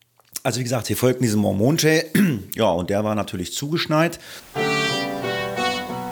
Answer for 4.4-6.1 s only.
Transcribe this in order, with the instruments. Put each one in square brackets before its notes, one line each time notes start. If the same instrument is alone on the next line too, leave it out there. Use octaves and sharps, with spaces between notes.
[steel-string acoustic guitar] D3 F#3 A3 C#4 F#4 [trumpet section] G4
[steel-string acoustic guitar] C#3 G3 B3
[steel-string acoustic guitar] E2 B2 G3 B3 [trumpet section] F#4
[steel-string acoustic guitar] G2 F#3 B3 [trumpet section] F#4
[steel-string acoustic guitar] B2 F#3 B3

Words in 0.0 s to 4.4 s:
Also wie gesagt, sie folgten diesem Mormontrail. ja, und der war natürlich zugeschneit.